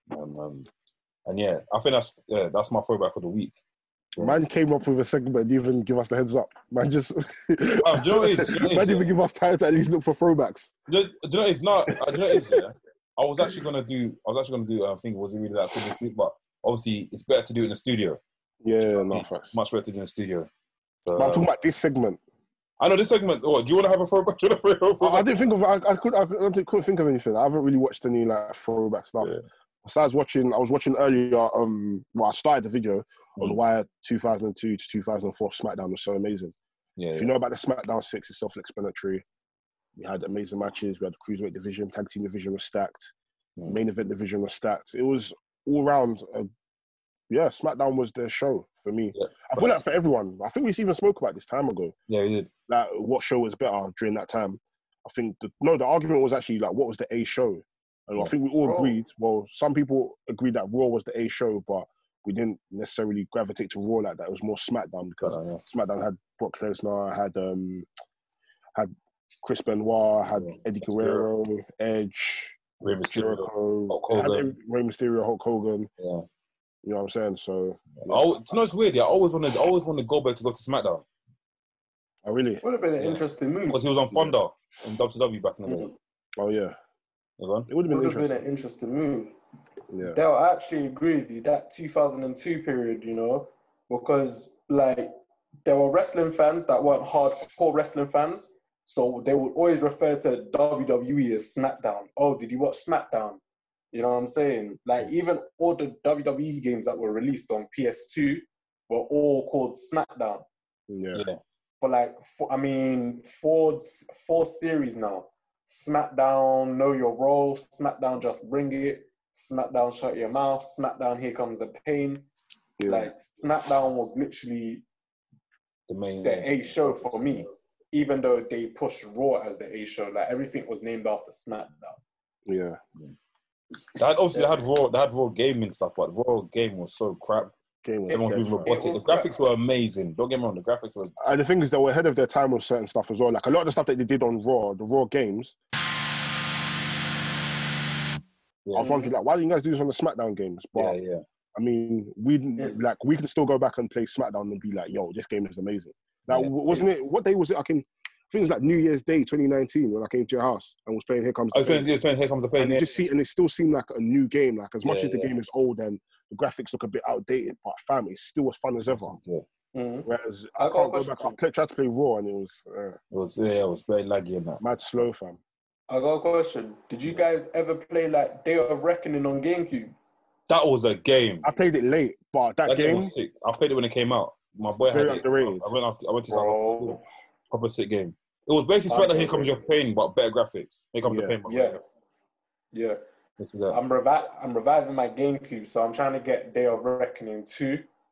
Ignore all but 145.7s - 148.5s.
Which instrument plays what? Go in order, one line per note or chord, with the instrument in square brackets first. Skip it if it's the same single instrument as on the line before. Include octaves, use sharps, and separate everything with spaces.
[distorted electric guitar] D2 F3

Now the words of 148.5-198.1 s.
I was Yeah, wondering, like, why didn't you guys do this on the SmackDown games? yeah, But yeah. I mean, we Yes. like we can still go back and play SmackDown and be like, "Yo, this game is amazing." Now, Yeah. wasn't it? What day was it? I can. I think it was like New Year's Day, 2019, when I came to your house and was playing Here Comes I was playing, was playing Here Comes the Pain. And Yeah. it just see, and it still seemed like a new game. Like as much Yeah, as the yeah. game is old and the graphics look a bit outdated, but fam, it's still as fun as ever. Yeah. Mhm. Whereas I I, can't go back. I tried to play Raw and it was uh, It was yeah, it was very laggy and that. mad slow, fam. I got a question. Did you guys ever play like Day of Reckoning on GameCube? That was a game. I played it late, but that, That game game, was sick. I played it when it came out. My boy had Very it. underrated. I went after. I went to Bro. school. Proper sick game. It was basically Smackdown. Here comes your pain, but better graphics. Here comes Yeah. the pain. But Yeah. Yeah. This is that. I'm revi- I'm reviving my GameCube, so I'm trying to get Day of Reckoning 2.